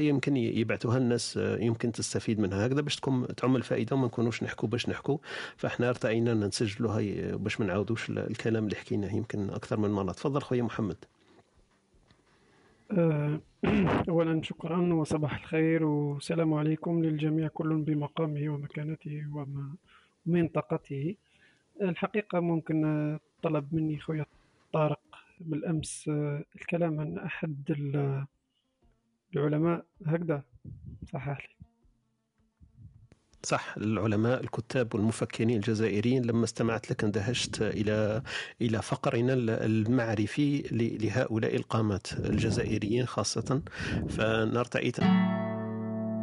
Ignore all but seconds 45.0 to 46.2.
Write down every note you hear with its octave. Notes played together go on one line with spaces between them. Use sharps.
A2 F#3 A3 E5